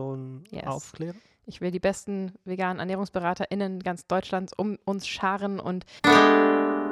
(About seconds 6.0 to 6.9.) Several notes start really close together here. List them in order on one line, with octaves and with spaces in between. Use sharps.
D4 B3 A3 G4 G#3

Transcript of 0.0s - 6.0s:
yes. aufklären? Ich will die besten veganen ErnährungsberaterInnen ganz Deutschlands um uns scharen und